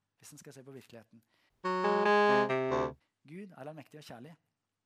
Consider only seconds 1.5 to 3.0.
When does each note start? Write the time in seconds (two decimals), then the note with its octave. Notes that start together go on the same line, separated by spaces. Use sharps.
1.64 F#3
1.84 G#3
2.06 G#3
2.28 C3
2.48 C3
2.70 D2